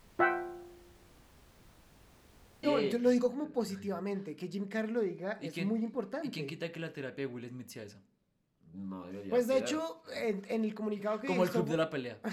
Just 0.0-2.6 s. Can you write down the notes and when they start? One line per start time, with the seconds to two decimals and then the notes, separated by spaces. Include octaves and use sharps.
0.19 F4 E5 F#5 G5